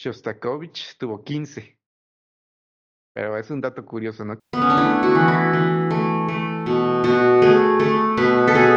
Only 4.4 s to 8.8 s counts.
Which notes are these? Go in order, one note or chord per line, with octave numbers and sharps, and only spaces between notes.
B3
C#4
D4
A3 E4
F#4
E3
E4
E3
A3
A3
B2
B2 F#4
A3 G#4
A3 A4
B2 B4
A4
B2 G#4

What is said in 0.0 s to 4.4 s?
Shostakovich tuvo 15. Pero es un dato curioso, ¿no?